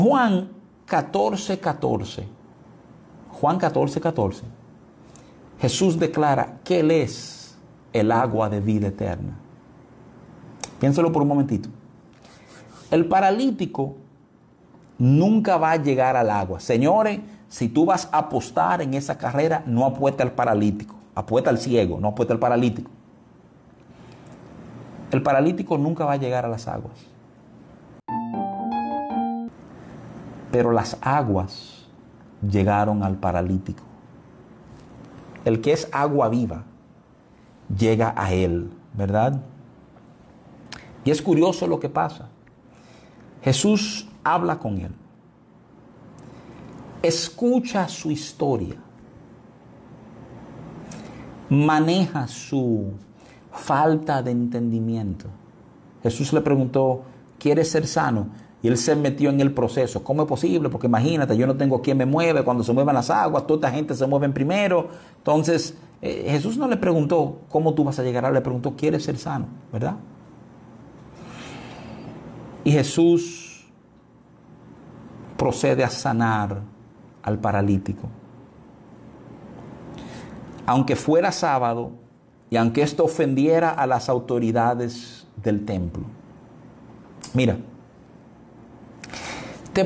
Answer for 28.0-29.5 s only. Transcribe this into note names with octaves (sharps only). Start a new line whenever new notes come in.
A#2 A5
G3 G5
G5
A#3
G#5
D4
G#5
A#3 G5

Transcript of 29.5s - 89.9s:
Pero las aguas llegaron al paralítico. El que es agua viva llega a él, ¿verdad? Y es curioso lo que pasa. Jesús habla con él. Escucha su historia. Maneja su falta de entendimiento. Jesús le preguntó, ¿quieres ser sano? Y él se metió en el proceso. ¿Cómo es posible? Porque imagínate, yo no tengo quien me mueve. Cuando se muevan las aguas, toda esta gente se mueve primero. Entonces, eh, Jesús no le preguntó cómo tú vas a llegar, le preguntó, ¿quieres ser sano? ¿Verdad? Y Jesús procede a sanar al paralítico. Aunque fuera sábado y aunque esto ofendiera a las autoridades del templo. Mira, te